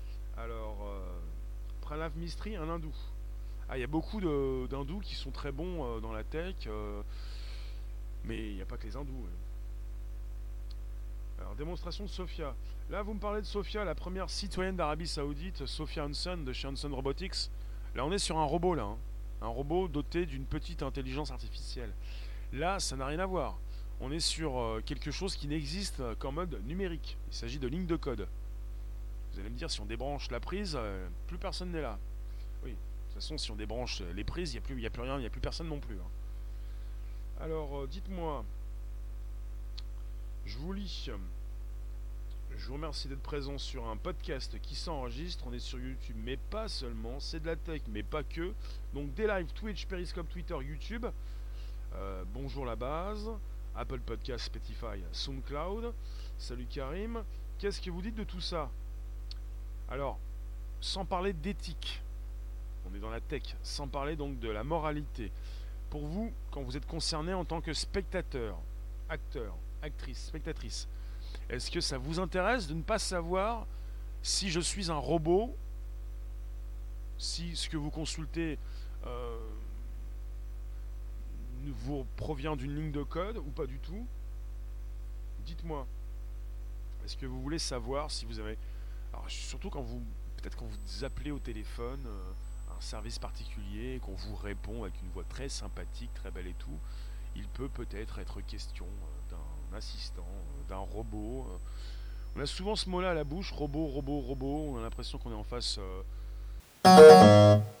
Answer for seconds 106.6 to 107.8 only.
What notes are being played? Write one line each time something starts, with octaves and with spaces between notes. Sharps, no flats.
F#3
D#3
F#3
G#2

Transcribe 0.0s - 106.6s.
Alors, euh, Pranav Mistry, un hindou. Ah, il y a beaucoup d'hindous qui sont très bons euh, dans la tech, euh, mais il n'y a pas que les hindous. Alors, démonstration de Sophia. Là, vous me parlez de Sophia, la première citoyenne d'Arabie Saoudite, Sophia Hansen de chez Hansen Robotics. Là, on est sur un robot, là. Hein. Un robot doté d'une petite intelligence artificielle. Là, ça n'a rien à voir on est sur euh, quelque chose qui n'existe qu'en mode numérique. Il s'agit de lignes de code. Vous allez me dire, si on débranche la prise, euh, plus personne n'est là. Oui, de toute façon, si on débranche les prises, il n'y a, plus, rien, il n'y a plus personne non plus. Hein. Alors, euh, dites-moi, je vous lis. Je vous remercie d'être présent sur un podcast qui s'enregistre. On est sur YouTube, mais pas seulement. C'est de la tech, mais pas que. Donc des lives Twitch, Periscope, Twitter, YouTube. Bonjour la base. Apple Podcast, Spotify, SoundCloud. Salut Karim. Qu'est-ce que vous dites de tout ça? Alors, sans parler d'éthique, on est dans la tech, sans parler donc de la moralité. Pour vous, quand vous êtes concerné en tant que spectateur, acteur, actrice, spectatrice, est-ce que ça vous intéresse de ne pas savoir si je suis un robot, si ce que vous consultez euh, vous provient d'une ligne de code ou pas du tout Dites-moi. Est-ce que vous voulez savoir si vous avez... Alors surtout quand vous... Peut-être quand vous appelez au téléphone euh, un service particulier qu'on vous répond avec une voix très sympathique, très belle et tout, il peut peut-être être question euh, d'un assistant, euh, d'un robot. On a souvent ce mot-là à la bouche, robot, robot, robot. On a l'impression qu'on est en face